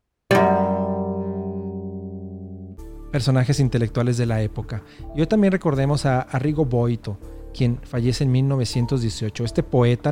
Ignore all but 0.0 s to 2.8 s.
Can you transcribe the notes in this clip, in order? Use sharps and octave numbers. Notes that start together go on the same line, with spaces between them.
F#2 G3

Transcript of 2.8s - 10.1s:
personajes intelectuales de la época. Y hoy también recordemos a Arrigo Boito, quien fallece en 1918. Este poeta,